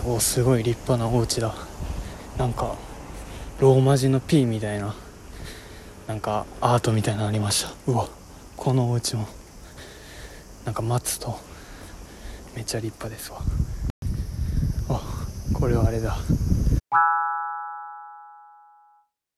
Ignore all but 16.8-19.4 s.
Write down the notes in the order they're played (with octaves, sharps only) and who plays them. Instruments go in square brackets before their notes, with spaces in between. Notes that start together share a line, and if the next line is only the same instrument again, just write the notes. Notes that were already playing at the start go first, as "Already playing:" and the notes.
[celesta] G#5 B5 D6 E6 F#6 G#6